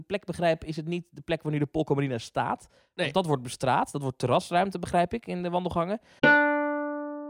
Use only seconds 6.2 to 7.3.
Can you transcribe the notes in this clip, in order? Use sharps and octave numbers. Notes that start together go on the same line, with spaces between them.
D4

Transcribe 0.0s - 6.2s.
plek begrijp, is het niet de plek waar nu de Polka Marina staat. Nee. Dat wordt bestraat, dat wordt terrasruimte, begrijp ik, in de wandelgangen.